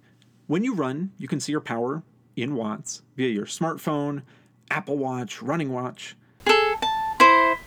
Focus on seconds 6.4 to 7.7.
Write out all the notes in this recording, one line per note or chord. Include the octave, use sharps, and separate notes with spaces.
G#4 A4
A5
E4 C5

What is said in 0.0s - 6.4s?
When you run, you can see your power in watts via your smartphone, Apple Watch, running watch.